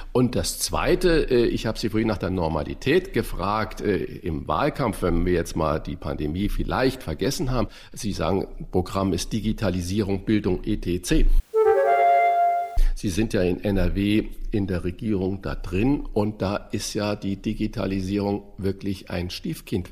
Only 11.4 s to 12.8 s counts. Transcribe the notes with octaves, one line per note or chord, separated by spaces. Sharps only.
A4
G4
C#5
F5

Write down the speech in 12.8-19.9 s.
Sie sind ja in NRW in der Regierung da drin und da ist ja die Digitalisierung wirklich ein Stiefkind.